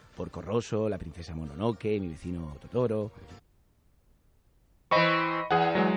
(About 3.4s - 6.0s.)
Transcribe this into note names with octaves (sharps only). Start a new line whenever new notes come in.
E3 C4 D#5 B5 C#6
E2 G#4 F#5
F#3 G#3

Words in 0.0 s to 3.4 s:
Porco Rosso, La princesa Mononoke, Mi vecino Totoro...